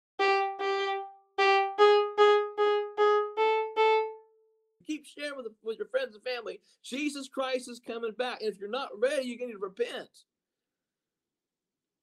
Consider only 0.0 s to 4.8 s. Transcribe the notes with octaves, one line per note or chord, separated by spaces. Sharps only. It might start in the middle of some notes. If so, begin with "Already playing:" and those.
G4
G4
G4
G#4
G#4
G#4
G#4
A4
A4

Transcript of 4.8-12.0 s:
Keep sharing with, with your friends and family. Jesus Christ is coming back. And if you're not ready, you're going to repent.